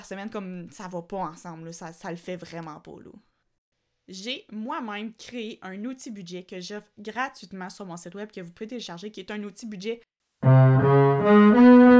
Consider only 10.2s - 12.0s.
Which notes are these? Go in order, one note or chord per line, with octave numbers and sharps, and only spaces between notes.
C3
C#3
G#3
B3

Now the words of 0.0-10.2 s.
semaine, comme ça va pas ensemble, ça, le fait vraiment pas, j'ai moi-même créé un outil budget que j'offre gratuitement sur mon site web que vous pouvez télécharger, qui est un outil budget